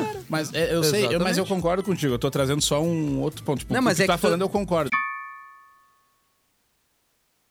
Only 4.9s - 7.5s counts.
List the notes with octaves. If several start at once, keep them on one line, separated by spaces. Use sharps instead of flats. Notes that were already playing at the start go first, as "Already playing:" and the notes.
C#6 D#6 A6 C#7 D7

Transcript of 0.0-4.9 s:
solteiro. Mas é, eu sei, eu- mas Exatamente. eu concordo contigo. Eu tô trazendo só um outro ponto. Tipo, Não, o mas que é tu tá que falando, eu concordo.